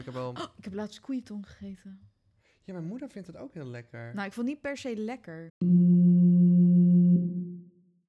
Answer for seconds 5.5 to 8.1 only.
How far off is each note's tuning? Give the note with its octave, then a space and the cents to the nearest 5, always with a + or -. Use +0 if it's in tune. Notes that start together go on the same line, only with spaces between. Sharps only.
F3 +20